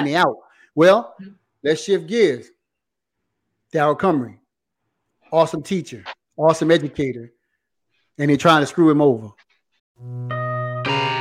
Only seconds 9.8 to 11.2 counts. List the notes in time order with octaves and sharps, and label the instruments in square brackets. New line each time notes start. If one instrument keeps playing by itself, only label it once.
[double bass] B2
[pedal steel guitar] D#5
[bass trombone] C#3 [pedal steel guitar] C#4 B4 [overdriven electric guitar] G4 A#5